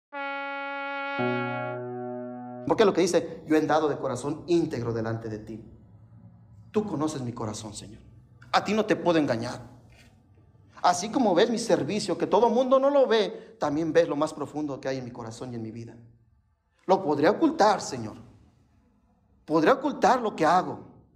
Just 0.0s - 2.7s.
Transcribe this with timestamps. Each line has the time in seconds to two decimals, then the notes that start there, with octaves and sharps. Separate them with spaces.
0.15 C#4
1.19 B2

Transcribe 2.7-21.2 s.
Porque lo que dice, yo he dado de corazón íntegro delante de ti. Tú conoces mi corazón, Señor. A ti no te puedo engañar. Así como ves mi servicio, que todo mundo no lo ve, también ves lo más profundo que hay en mi corazón y en mi vida. Lo podré ocultar, Señor. Podré ocultar lo que hago,